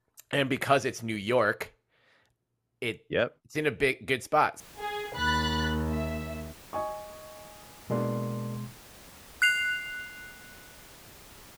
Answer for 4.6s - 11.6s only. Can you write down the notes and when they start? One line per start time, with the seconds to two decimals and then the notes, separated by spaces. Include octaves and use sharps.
4.81 G#4
5.16 D#2 B5 F#6 A6
5.90 E5
6.73 D#5 G#5 C#6
7.90 B2 G#3 A#3 D4 C6
9.42 F#6 C7 F7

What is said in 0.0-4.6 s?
and because it's New York, it yep, it's in a big good spot.